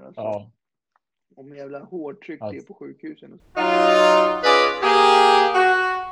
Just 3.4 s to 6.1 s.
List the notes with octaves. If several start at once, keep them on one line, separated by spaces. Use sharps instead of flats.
F#3 D#4 F4
C#4 F4 G#4 B4 D5 D#5
A#3 G4 G#4
F#4